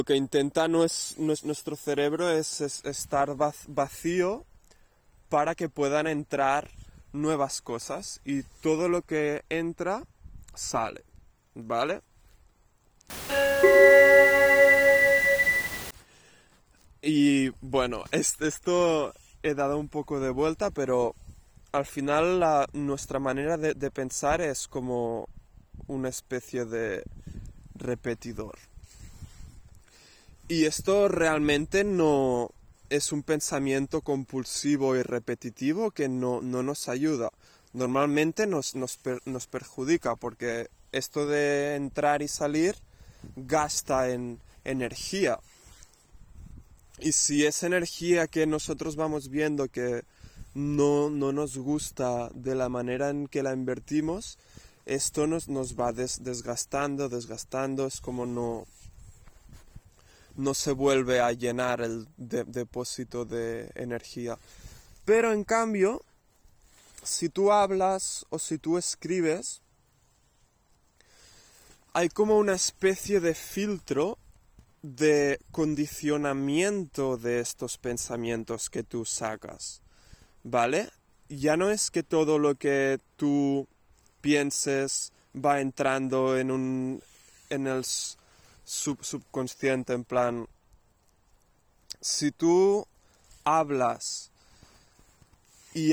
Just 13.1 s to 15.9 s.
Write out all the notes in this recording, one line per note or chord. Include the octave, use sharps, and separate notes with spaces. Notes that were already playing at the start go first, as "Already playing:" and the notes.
C#4 C#5
G4 B6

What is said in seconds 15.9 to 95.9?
Y bueno, esto he dado un poco de vuelta, pero al final nuestra manera de, pensar es como una especie de repetidor. Y esto realmente no es un pensamiento compulsivo y repetitivo que no, nos ayuda. Normalmente nos, nos, nos, perjudica porque esto de entrar y salir gasta en energía y si esa energía que nosotros vamos viendo que no, no nos gusta de la manera en que la invertimos, esto nos, nos va desgastando, desgastando, es como no, no se vuelve a llenar el depósito de energía. Pero en cambio, si tú hablas o si tú escribes, hay como una especie de filtro de condicionamiento de estos pensamientos que tú sacas, ¿vale? Ya no es que todo lo que tú pienses va entrando en un en el subconsciente en plan si tú hablas y